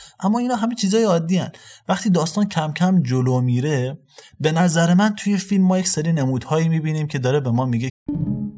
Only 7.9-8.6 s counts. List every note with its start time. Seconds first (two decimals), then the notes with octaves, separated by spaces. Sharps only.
8.08 D4
8.14 E3
8.21 C#3
8.27 G#3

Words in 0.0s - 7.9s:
اما اینا همه چیزای عادین. وقتی داستان کم کم جلو میره به نظر من توی فیلم ما یک سری نمودهایی می‌بینیم که داره به ما میگه